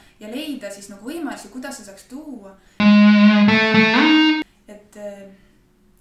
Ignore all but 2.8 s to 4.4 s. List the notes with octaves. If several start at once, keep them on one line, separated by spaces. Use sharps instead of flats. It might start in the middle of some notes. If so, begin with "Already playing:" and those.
Already playing: G#3
A3
A3
D#4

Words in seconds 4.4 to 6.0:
et äh,